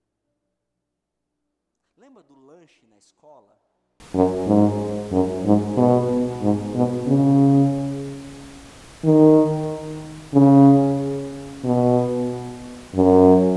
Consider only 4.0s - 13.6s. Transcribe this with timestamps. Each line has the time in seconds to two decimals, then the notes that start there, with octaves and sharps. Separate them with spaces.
4.14 F#2
4.47 G#2
5.12 F#2
5.45 G#2
5.77 B2
6.42 G#2
6.75 B2
7.07 C#3
9.04 D#3
10.34 C#3
11.65 B2
12.95 F#2